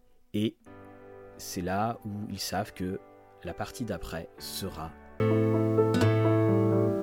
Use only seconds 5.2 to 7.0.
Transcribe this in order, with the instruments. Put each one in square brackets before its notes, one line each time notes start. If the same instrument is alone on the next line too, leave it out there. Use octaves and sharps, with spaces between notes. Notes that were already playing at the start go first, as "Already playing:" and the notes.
Already playing: [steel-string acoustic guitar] A2 A3 [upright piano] C4
[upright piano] E4
E4
A4
[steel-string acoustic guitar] B3
[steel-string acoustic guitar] A2 A3 [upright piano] E4
[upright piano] E4
G3
G3